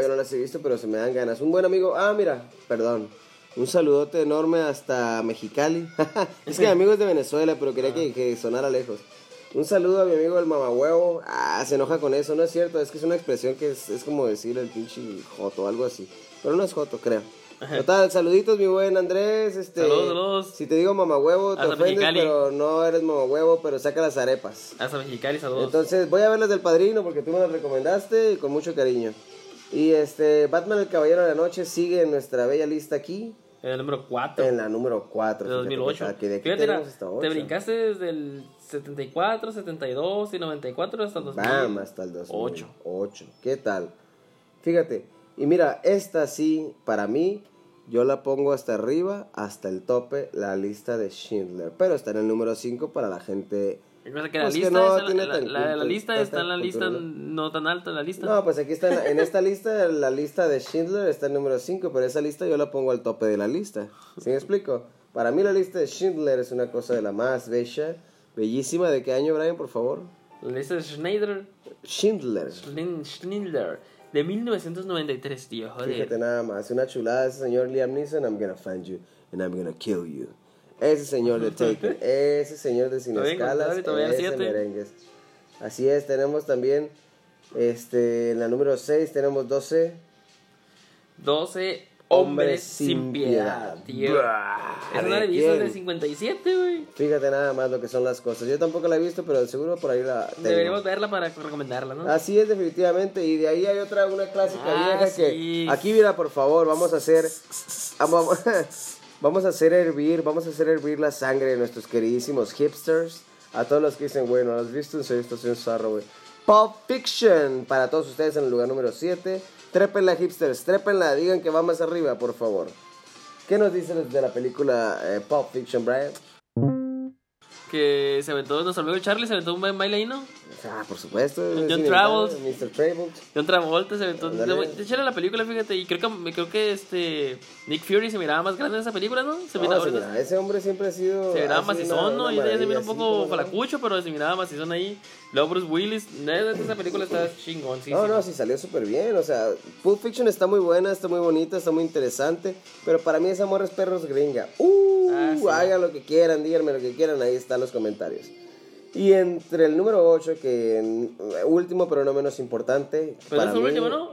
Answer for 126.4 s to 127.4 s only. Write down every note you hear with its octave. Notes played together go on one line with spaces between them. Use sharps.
A#2
C#3
C4